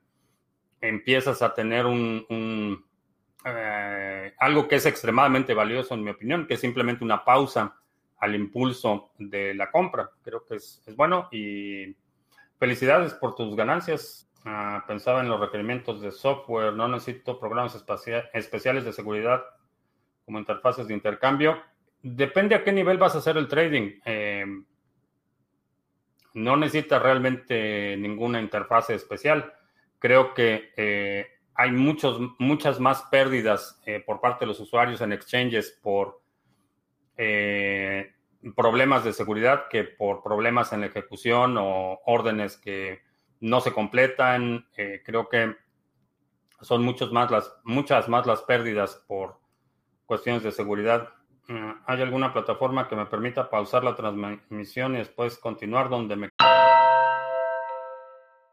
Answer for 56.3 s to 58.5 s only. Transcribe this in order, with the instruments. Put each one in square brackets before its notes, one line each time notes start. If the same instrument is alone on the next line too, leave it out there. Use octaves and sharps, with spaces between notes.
[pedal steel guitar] C5 E5 A#5 E6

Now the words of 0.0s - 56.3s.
empiezas a tener un, algo que es extremadamente valioso, en mi opinión, que es simplemente una pausa al impulso de la compra. Creo que es, bueno y felicidades por tus ganancias. Ah, pensaba en los requerimientos de software, no necesito programas especiales de seguridad como interfaces de intercambio. Depende a qué nivel vas a hacer el trading. Em, no necesitas realmente ninguna interfase especial. Creo que eh, hay muchos, muchas más pérdidas eh, por parte de los usuarios en exchanges por eh, problemas de seguridad que por problemas en la ejecución o órdenes que no se completan. Eh, creo que son muchos más las, muchas más las pérdidas por cuestiones de seguridad. Mm, ¿Hay alguna plataforma que me permita pausar la transmisión y después continuar donde me